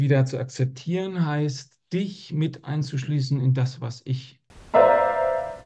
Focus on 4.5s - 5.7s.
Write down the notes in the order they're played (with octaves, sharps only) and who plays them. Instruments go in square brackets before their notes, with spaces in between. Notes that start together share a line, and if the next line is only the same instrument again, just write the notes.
[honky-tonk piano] B4 C5 D5 E5 F5 A#5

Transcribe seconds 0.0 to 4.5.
wieder zu akzeptieren, heißt, dich mit einzuschließen in das, was ich